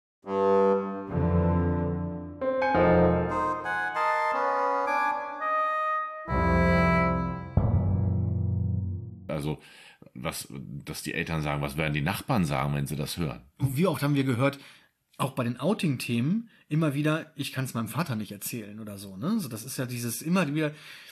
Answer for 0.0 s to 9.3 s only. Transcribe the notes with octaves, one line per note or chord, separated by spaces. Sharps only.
G2
F2 D3 E3
C4
G#5 G6 C#7
E1 F3 D#4 A4 A#4 F#5
A4
D#4 C5
F#5 G#5
A#4 D#5 A5 C6
B3 C#4
D4 G#5 D6
D#5
C2 F2 E4
F#2 A#2 D#3 E3